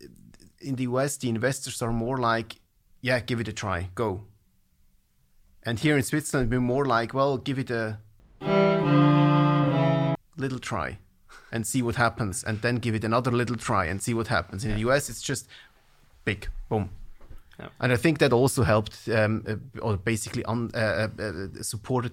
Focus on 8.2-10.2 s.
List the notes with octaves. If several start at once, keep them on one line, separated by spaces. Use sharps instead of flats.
E3 G3
D3 F3
C#3 E3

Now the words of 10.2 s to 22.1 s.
little try and see what happens, and then give it another little try and see what happens. In yeah. the US, it's just big, boom. Yeah. And I think that also helped, um, uh, or basically un, uh, uh, uh supported